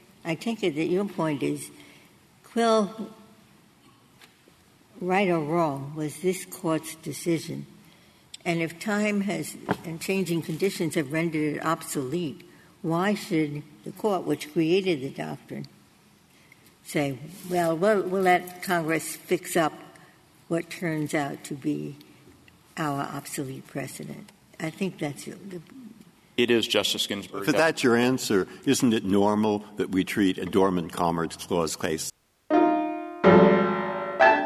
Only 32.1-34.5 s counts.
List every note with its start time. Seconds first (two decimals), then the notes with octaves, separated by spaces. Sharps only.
32.50 D#4 F4
33.24 G#1 F3 G3 A4
34.20 E5 G5 A5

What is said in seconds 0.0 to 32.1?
I take it that your point is Quill right or wrong, was this court's decision. And if time has and changing conditions have rendered it obsolete, why should the court, which created the doctrine, say, well, we'll, we'll let Congress fix up what turns out to be our obsolete precedent? I think that's the it is, Justice Ginsburg. If that's your answer, isn't it normal that we treat a dormant commerce clause case